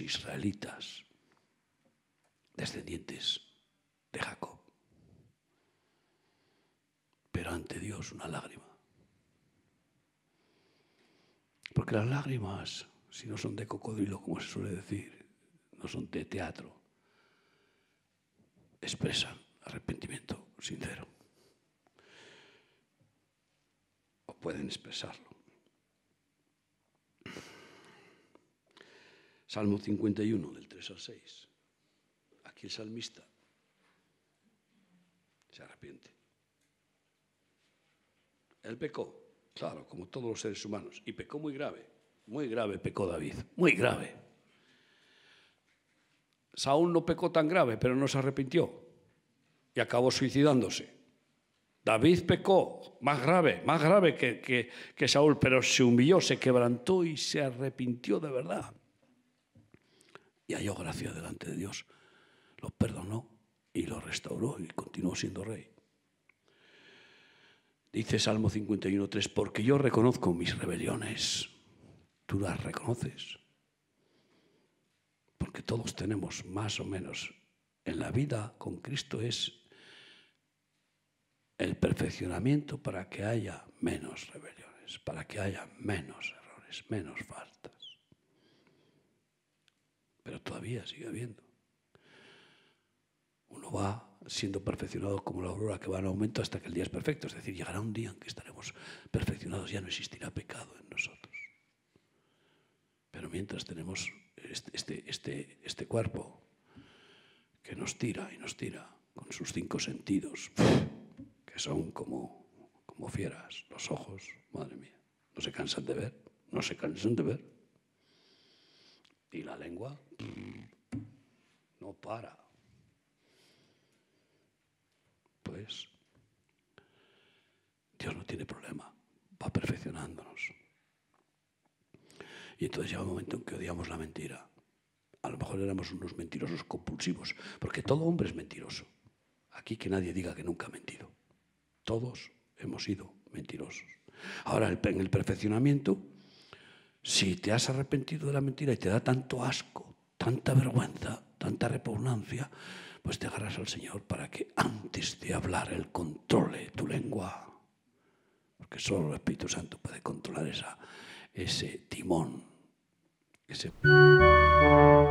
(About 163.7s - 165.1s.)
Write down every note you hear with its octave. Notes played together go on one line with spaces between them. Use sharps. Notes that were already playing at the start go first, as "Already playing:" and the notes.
D3 F#4 F#6
D#2 G3 D5 C#6
D3